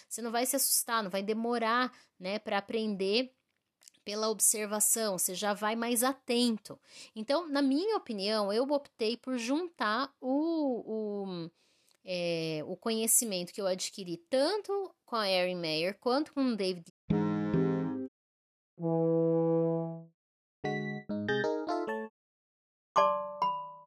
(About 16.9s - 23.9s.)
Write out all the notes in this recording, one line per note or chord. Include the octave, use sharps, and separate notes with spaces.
G#2 E3 G#3 D4
E3 C4 G4
E3
D3 G#3 F#4 B6
G#2 D#4
C3 G#3 G#4 G6 A6 A#6
D#4 G#4 A#4
D#4 F4 A4 E5
A3 C#5 A5
D5 A5 C6 D6
B5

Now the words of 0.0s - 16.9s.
Você não vai se assustar, não vai demorar, né, para aprender pela observação, você já vai mais atento. Então, na minha opinião, eu optei por juntar o, o é, o conhecimento que eu adquiri tanto com a Erin Mayer quanto com o David